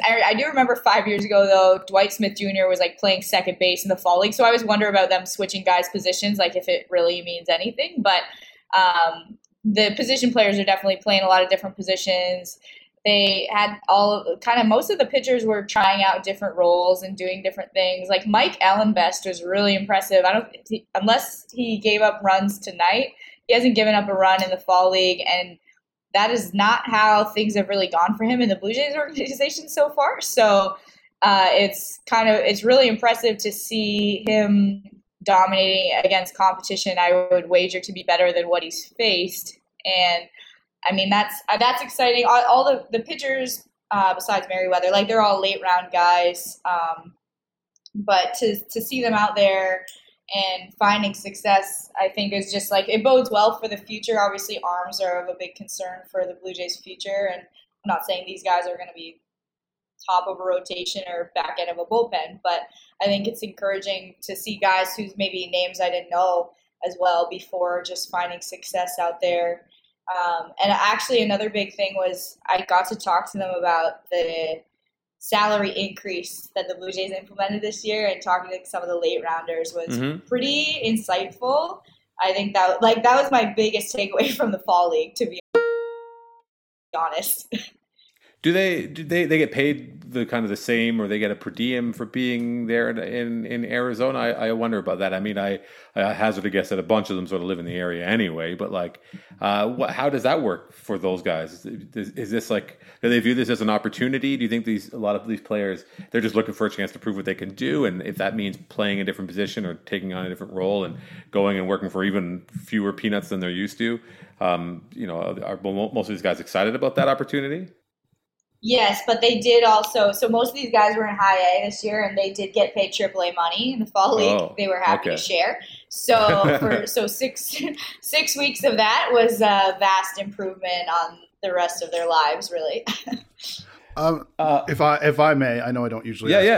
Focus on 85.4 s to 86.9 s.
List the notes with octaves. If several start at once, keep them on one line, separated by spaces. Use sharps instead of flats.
A#4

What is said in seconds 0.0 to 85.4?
I, I, do remember five years ago, though, Dwight Smith Jr. was like playing second base in the fall league. So I always wonder about them switching guys' positions, like if it really means anything. But um, the position players are definitely playing a lot of different positions. They had all kind of most of the pitchers were trying out different roles and doing different things. Like Mike Ellenbest was really impressive. I don't unless he gave up runs tonight, he hasn't given up a run in the fall league and that is not how things have really gone for him in the Blue Jays organization so far. So uh, it's kind of it's really impressive to see him dominating against competition. I would wager to be better than what he's faced, and I mean that's uh, that's exciting. All, all the the pitchers uh, besides Merryweather, like they're all late round guys, um, but to to see them out there and finding success, I think, is just like it bodes well for the future. Obviously, arms are of a big concern for the Blue Jays' future, and I'm not saying these guys are going to be top of a rotation or back end of a bullpen, but I think it's encouraging to see guys whose maybe names I didn't know as well before just finding success out there. Um, and actually, another big thing was I got to talk to them about the salary increase that the Blue Jays implemented this year and talking to some of the late rounders was mm-hmm. pretty insightful. I think that like that was my biggest takeaway from the fall league, to be